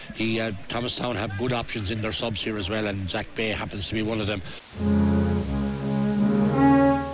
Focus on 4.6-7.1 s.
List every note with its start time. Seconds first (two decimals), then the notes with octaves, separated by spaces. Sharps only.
4.75 F2 C#3 G#3
5.45 C#2 C#3 G#3
5.81 G#3
6.16 D#2 C#3
6.51 C#4